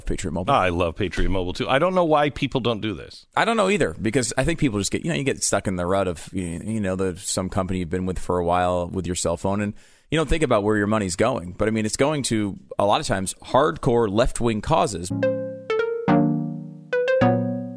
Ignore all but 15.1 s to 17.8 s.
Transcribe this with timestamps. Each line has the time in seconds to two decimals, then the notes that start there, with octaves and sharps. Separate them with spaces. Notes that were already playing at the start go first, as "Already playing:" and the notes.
Already playing: A2 F3 G#3 C#4
15.23 C5
15.70 A4
15.79 A#4
16.08 D#3 F#3 A#3 D4
16.93 B4
17.08 C5
17.21 A#2 F#3 B3 C#5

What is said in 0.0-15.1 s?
Patriot Mobile. I love Patriot Mobile too. I don't know why people don't do this. I don't know either because I think people just get you know you get stuck in the rut of you you know the some company you've been with for a while with your cell phone and you don't think about where your money's going. But I mean, it's going to a lot of times hardcore left wing causes